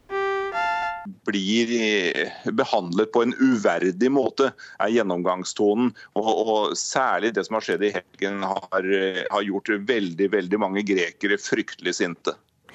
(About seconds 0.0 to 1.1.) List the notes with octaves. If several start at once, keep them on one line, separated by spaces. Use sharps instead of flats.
G4
F5 A5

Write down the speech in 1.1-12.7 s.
blir behandlet på en uverdig måte. er gjennomgangstonen gjennomgangstonen. Og, og, særlig det som har skjedd i helgen, har, har gjort veldig, veldig mange grekere fryktelig sinte.